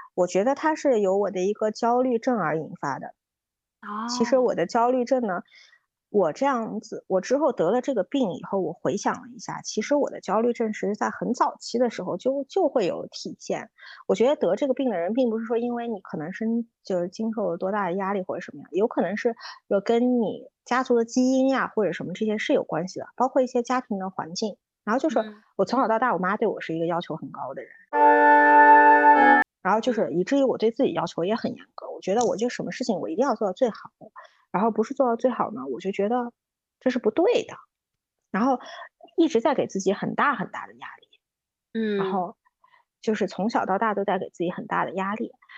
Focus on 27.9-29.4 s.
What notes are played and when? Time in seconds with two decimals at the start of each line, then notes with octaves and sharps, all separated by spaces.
27.94 D4 G#4 A#4 F#5 A5
29.14 D2 B3 D4 A4 G#5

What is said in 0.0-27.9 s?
我觉得它是由我的一个焦虑症而引发的。哦，其实我的焦虑症呢，我这样子，我之后得了这个病以后，我回想了一下，其实我的焦虑症是在很早期的时候就就会有体现。我觉得得这个病的人，并不是说因为你可能是就是经受了多大的压力或者什么样，有可能是有跟你家族的基因呀、或者什么这些是有关系的，包括一些家庭的环境。然后就是嗯我从小到大，我妈对我是一个要求很高的人，